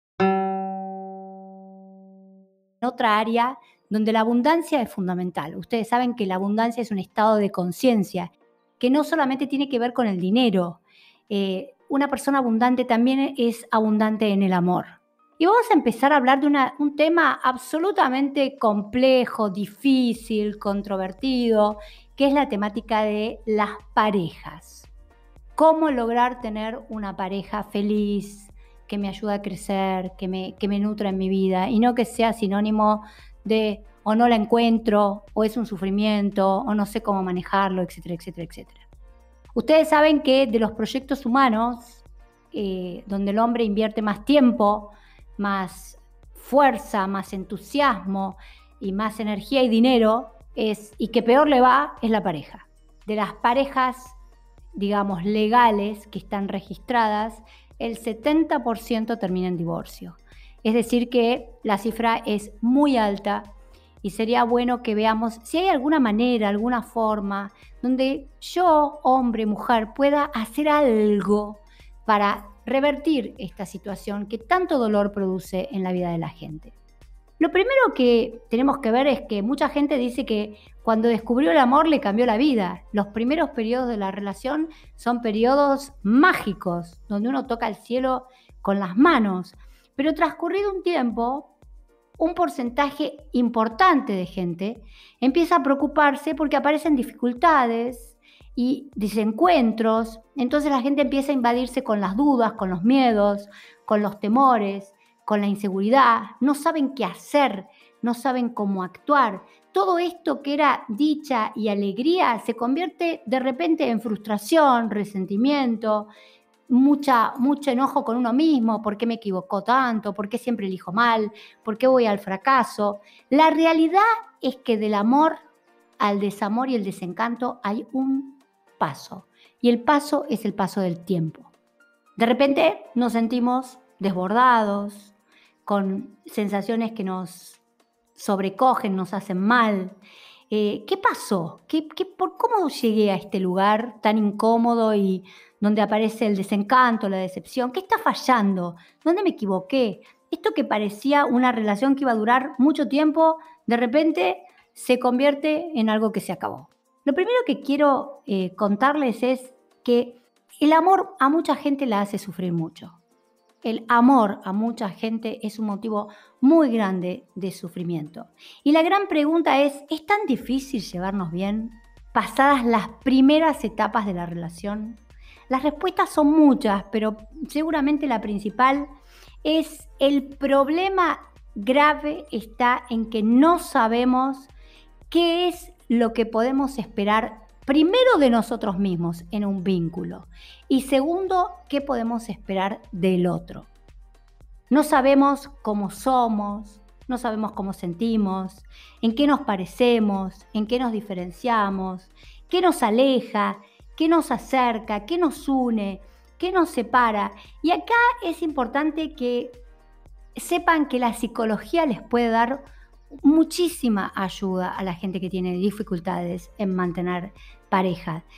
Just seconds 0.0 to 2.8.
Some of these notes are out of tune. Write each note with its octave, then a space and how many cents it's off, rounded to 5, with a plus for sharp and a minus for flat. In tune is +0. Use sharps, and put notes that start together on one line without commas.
G3 -40